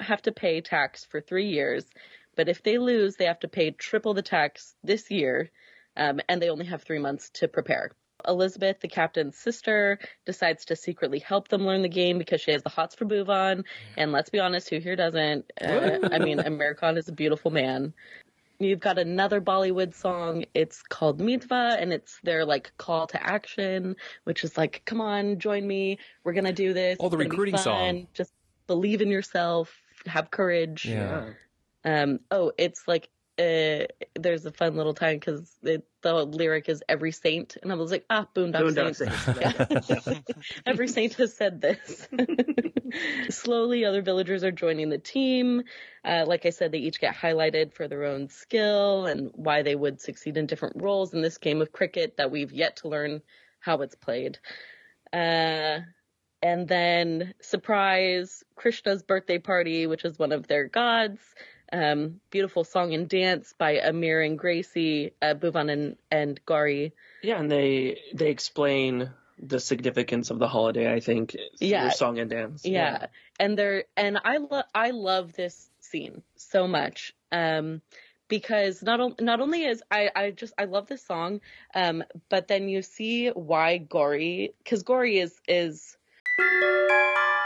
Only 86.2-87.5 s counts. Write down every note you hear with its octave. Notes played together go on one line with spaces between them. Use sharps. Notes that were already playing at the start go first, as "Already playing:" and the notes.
B6
F#4 F6 A6
D5
G#5 C6 G#6 D7
B5 D6 F6 A6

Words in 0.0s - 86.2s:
have to pay tax for three years. But if they lose, they have to pay triple the tax this year, um, and they only have three months to prepare. Elizabeth, the captain's sister, decides to secretly help them learn the game because she has the hots for Bhuvan. And let's be honest, who here doesn't? Uh, I mean, Aamir Khan is a beautiful man. You've got another Bollywood song. It's called Mitwa, and it's their like call to action, which is like, "Come on, join me. We're gonna do this. Oh, the It's gonna be recruiting song. Just believe in yourself. Have courage." Yeah. Um, oh, it's like uh, there's a fun little time because the lyric is "Every saint," and I was like, "Ah, Boondock, Boondock Saints." Saints. Every saint has said this. Slowly, other villagers are joining the team. Uh, like I said, they each get highlighted for their own skill and why they would succeed in different roles in this game of cricket that we've yet to learn how it's played. Uh, and then surprise krishna's birthday party which is one of their gods um, beautiful song and dance by aamir and gracy uh, bhuvan and, and gauri Yeah, and they they explain the significance of the holiday. I think Yeah. song and dance. yeah, and they're and i love i love this scene so much um because not on- not only is I I just I love this song, um, but then you see why Gauri because Gauri is is